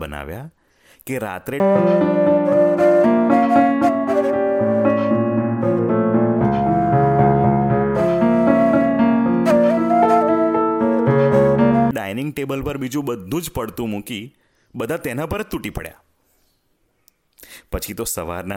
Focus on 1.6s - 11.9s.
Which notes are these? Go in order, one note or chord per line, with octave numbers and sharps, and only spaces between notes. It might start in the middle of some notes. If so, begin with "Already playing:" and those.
Already playing: G3 D5
F3
D4
D4
C#5
F3 D5
F4 D5
A#3 E5
C#4 F5
F5
C#4
C#4 F5
E5
G4 E5
D5
C#5
G4 D5
A2
C#4
A#2
A#2
F3 C#5
A#4
A3 C#5
A#2 D5
C#2 F5
E3
C#3
C#2
C#2
C#3
F3 E5
A#3
C#4
C#4
A#3
F3
E5
A#3 D5
E5
E4
F5
A4
F5
D5
E4 E5
A4
A#3 C#5
A#4
C#3 C#5
C#2 C#5
A#3 D5
F5